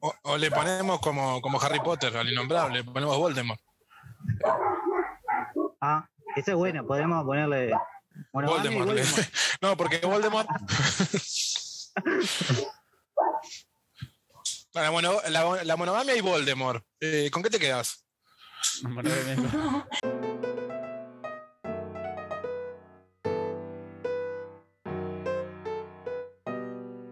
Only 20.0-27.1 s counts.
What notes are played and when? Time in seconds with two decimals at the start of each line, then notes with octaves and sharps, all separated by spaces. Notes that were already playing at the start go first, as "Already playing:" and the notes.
20.03 B2 A3 C4 C5
20.23 A4
20.43 B4
20.57 B4
20.70 E5
20.83 E5
21.24 D#5
21.64 F#2 D#3 A3 E5
21.95 E5
22.04 F#5
22.17 D#5
22.31 D#5
22.44 B4
23.25 G2 E3 B3 A4
24.04 B4
24.86 F#2 D#3 F#3
25.26 C5
25.65 A4
26.06 B4
26.46 B2 G3 B3 D#5